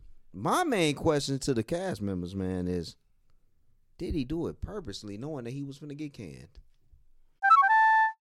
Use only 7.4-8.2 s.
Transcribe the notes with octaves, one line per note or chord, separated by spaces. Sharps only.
G5
E6
C#6
G5
A5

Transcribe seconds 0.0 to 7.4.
My main question to the cast members, man, is: Did he do it purposely, knowing that he was going to get canned?